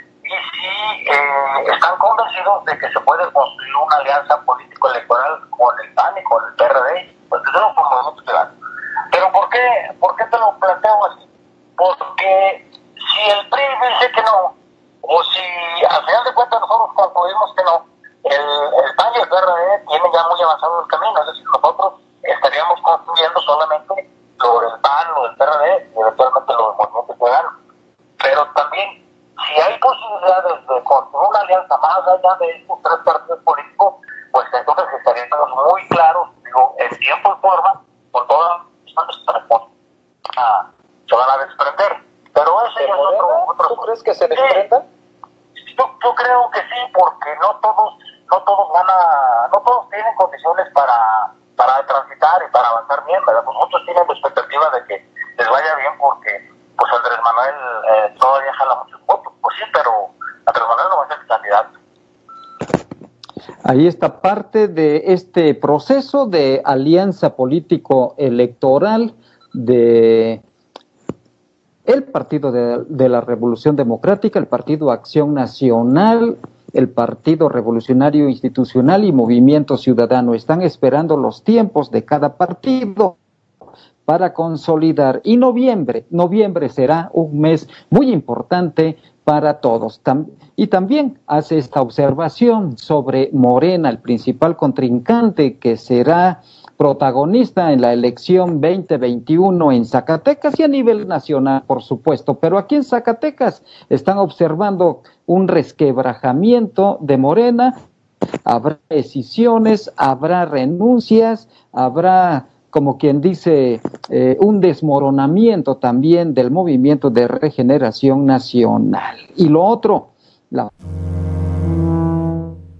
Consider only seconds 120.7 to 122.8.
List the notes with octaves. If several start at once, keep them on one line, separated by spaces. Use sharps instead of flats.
F2 D#3
E3